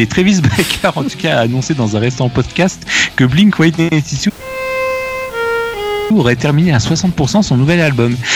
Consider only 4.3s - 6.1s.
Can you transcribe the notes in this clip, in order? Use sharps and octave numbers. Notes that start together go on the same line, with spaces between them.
C5
A#4
G#4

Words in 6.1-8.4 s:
aurait terminé à 60% son nouvel album.